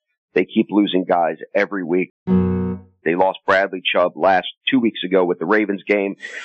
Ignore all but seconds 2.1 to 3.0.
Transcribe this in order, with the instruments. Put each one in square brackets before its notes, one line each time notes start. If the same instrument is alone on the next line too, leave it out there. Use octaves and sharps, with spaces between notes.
[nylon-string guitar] F#2 B2 F#3